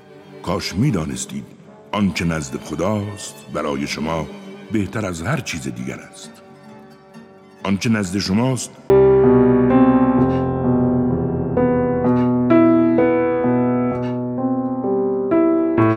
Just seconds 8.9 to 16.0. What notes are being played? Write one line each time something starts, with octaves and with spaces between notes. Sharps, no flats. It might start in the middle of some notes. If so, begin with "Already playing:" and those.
Already playing: C2 G3
B2
C4
F1
B2
E2
B3
B2
E4
B3
B2
B2
C4
G3
E4
A2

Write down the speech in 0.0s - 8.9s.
کاش می‌دانستید آنچه نزد خداست برای شما بهتر از هر چیز دیگر است. آنچه نزد شماست